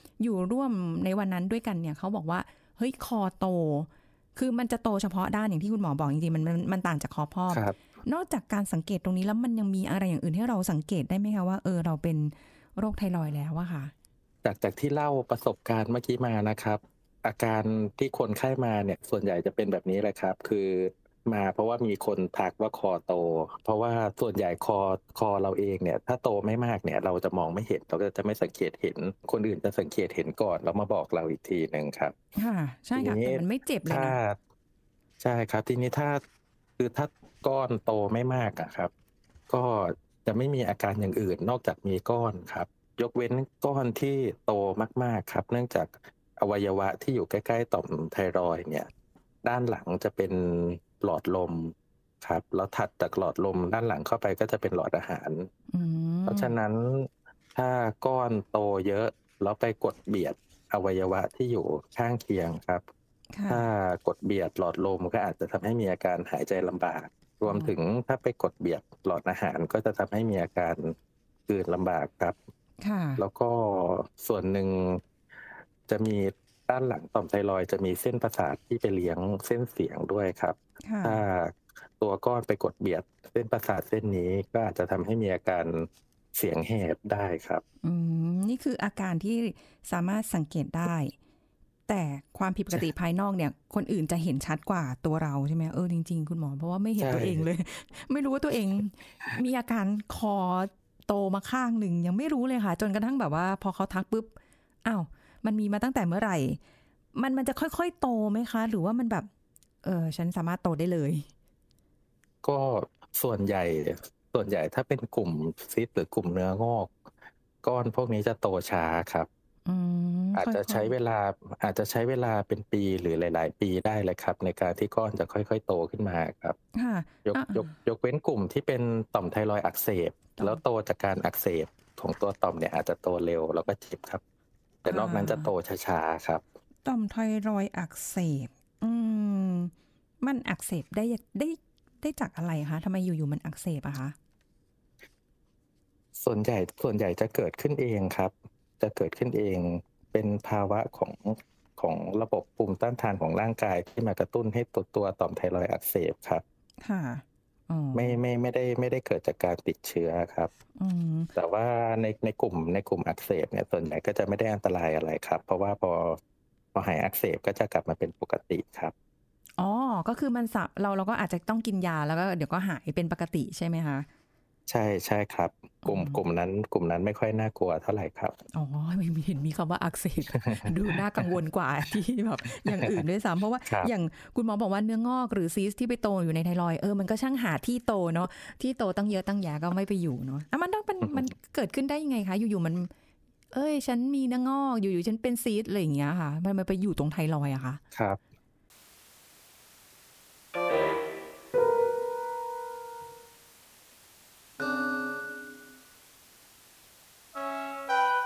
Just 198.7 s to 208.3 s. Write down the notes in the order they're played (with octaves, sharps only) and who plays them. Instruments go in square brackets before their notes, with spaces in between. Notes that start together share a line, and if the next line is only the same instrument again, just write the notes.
[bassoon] F3 [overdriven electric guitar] D5
[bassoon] D#2 [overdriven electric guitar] E4 G4
[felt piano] A#4 B4
[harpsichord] C#3 D4 [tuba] C4 [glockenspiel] F#6
[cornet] C#4 [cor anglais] E5
[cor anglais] B4 [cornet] G5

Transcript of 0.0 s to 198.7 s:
อยู่ร่วมในวันนั้นด้วยกันเนี่ยเขาบอกว่าเฮ้ยคอโตคือมันจะโตเฉพาะด้านอย่างที่คุณหมอบอกจริงๆมันมันมันต่างจากคอพ่อครับนอกจากการสังเกตตรงนี้แล้วมันยังมีอะไรอย่างอื่นให้เราสังเกตได้ไหมคะว่าเออเราเป็นโรคไทรอยด์แล้วอะค่ะจากจากที่เล่าประสบการณ์เมื่อกี้มานะครับอาการที่คนไข้มาเนี่ยส่วนใหญ่จะเป็นแบบนี้แหละครับ คือมาเพราะว่ามีคนทักว่าคอโตเพราะว่าส่วนใหญ่คอคอเราเองเนี่ย ถ้าโตไม่มากเนี่ย เราจะมองไม่เห็นเราก็จะไม่สังเกตเห็นคนอื่นจะสังเกตเห็นก่อนแล้วมาบอกเราอีกทีหนึ่งครับค่ะใช่ค่ะทีนี้แต่มันไม่เจ็บเลยถ้านะใช่ครับ ทีนี้ถ้าคือถ้าก้อนโตไม่มากอะครับก็จะไม่มีอาการอย่างอื่นนอกจากมีก้อนครับยกเว้นก้อนที่โตมากๆครับ เนื่องจากอวัยวะที่อยู่ใกล้ ๆ ต่อมไทรอยด์เนี่ยด้านหลังจะเป็นหลอดลมครับ แล้วถัดจากหลอดลมด้านหลังเข้าไปก็จะเป็นหลอดอาหารอืมเพราะฉะนั้นถ้าก้อนโตเยอะแล้วไปกดเบียดอวัยวะที่อยู่ข้างเคียงครับค่ะถ้ากดเบียดหลอดลมก็อาจจะทำให้มีอาการหายใจลำบากรวมถึงถ้าไปกดเบียดหลอดอาหารก็จะทำให้มีอาการกลืนลำบากครับค่ะแล้วก็ส่วนหนึ่งจะมีด้านหลังต่อมไทรอยด์จะมีเส้นประสาทที่ไปเลี้ยงเส้นเสียงด้วยครับค่ะถ้าตัวก้อนไปกดเบียด เส้นประสาทเส้นนี้ก็อาจจะทำให้มีอาการเสียงแหบได้ครับ อืมนี่คืออาการที่สามารถสังเกตได้แต่ความผิดปกติภายนอกเนี่ย คนอื่นจะเห็นชัดกว่าตัวเราใช่ไหมเออจริง ๆ คุณหมอเพราะว่าไม่เห็นใช่ตัวเองเลยไม่รู้ว่าตัวเองมีอาการคอโตมาข้างหนึ่งยังไม่รู้เลยค่ะ จนกระทั่งแบบว่า พอเขาทักปุ๊บอ้าวมันมีมาตั้งแต่เมื่อไหร่มันมันจะค่อยๆ โตไหมคะ หรือว่ามันแบบเออฉันสามารถโตได้เลยก็ส่วนใหญ่ส่วนใหญ่ถ้าเป็นกลุ่มซิสหรือกลุ่มเนื้องอกก้อนพวกนี้จะโตช้าครับอืมอาจจะค่ยๆใช้เวลาอาจจะใช้เวลาเป็นปีหรือหลาย ๆ ปีได้เลยครับ ในการที่ก้อนจะค่อย ๆ โตขึ้นมาครับค่ะยกอะยกยกเว้นกลุ่มที่เป็นต่อมไทรอยด์อักเสบต่อมแล้วโตจากการอักเสบของตัวต่อมเนี่ยอาจจะโตเร็วแล้วก็เจ็บครับแต่นอกนั้นจะโตช้าๆครับต่อมไทรอยด์อักเสบอืมมันอักเสบได้ได้ได้จากอะไรคะทำไมอยู่ๆมันอักเสบอะคะส่วนใหญ่ส่วนใหญ่จะเกิดขึ้นเองครับจะเกิดขึ้นเองเป็นภาวะของของระบบภูมิต้านทานของร่างกายที่มากระตุ้นให้ตัวตัวต่อมไทรอยด์อักเสบครับค่ะอ๋อไม่ไม่ไม่ได้ไม่ได้เกิดจากการติดเชื้อครับอืมแต่ว่าในในกลุ่มในกลุ่มอักเสบเนี่ยส่วนใหญ่ก็จะไม่ได้อันตรายอะไรครับ เพราะว่าพอพอหายอักเสบก็จะกลับมาเป็นปกติครับอ๋อก็คือมันสะเราเราก็อาจจะต้องกินยาแล้วก็เดี๋ยวก็หายเป็นปกติใช่ไหมคะใช่ใช่ครับกลุ่มอืมกลุ่มนั้น กลุ่มนั้นไม่ค่อยน่ากลัวเท่าไหร่ครับอ๋อไม่มีเห็นมีคำว่าอักเสบดูน่ากังวลกว่าที่แบบอย่างอื่นด้วยซ้ำเพราะว่าครับอย่างคุณหมอบอกว่าเนื้องอกหรือซีสที่ไปโตอยู่ในไทรอยด์เออมันก็ช่างหาที่โตเนาะที่โตตั้งเยอะตั้งแยะก็ไม่ไปอยู่เนาะอะมันต้องมันมันเกิดขึ้นได้ยังไงคะอยู่ๆมันเอ้ย ฉันมีเนื้องอกอยู่ๆฉันเป็นซีสอะไรอย่างเงี้ยค่ะ มันมันไปอยู่ตรงไทรอยด์อะคะครับ